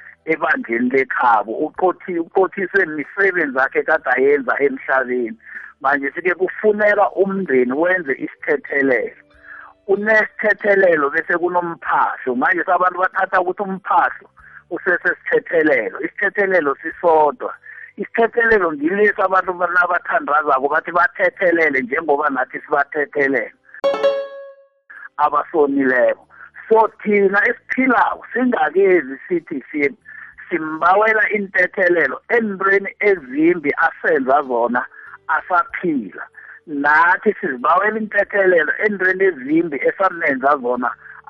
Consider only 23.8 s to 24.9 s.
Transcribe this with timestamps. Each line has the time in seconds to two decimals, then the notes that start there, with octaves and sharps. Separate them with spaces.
23.84 C#5
23.94 A4
24.03 C#5